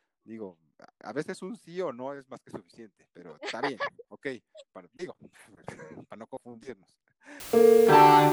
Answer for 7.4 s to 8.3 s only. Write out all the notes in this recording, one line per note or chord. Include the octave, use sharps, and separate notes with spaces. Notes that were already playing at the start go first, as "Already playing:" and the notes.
A#3 A4 A#4
D3 F#4 G4 A5 A#5 G6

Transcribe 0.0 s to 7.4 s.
Digo, a a veces un sí o no es más que suficiente, pero está bien, ok, para, digo, para no confundirnos.